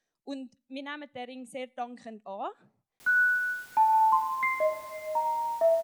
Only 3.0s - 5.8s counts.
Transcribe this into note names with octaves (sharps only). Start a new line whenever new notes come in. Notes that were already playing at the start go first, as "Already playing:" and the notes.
F#6
A5
C6
C7
D#5
A#5
E5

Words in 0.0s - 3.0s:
Und wir nehmen den Ring sehr dankend an.